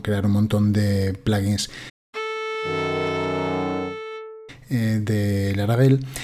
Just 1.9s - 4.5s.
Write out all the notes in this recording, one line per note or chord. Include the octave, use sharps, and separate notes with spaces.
A4
F#2 D#3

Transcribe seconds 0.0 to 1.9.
crear un montón de plugins